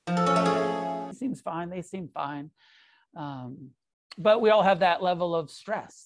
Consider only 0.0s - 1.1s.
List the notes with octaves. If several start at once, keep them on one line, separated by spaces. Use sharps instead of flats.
F3
A4
C#4
A3
G#4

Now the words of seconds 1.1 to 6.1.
seems fine. They seem fine." Um, but we all have that level of stress,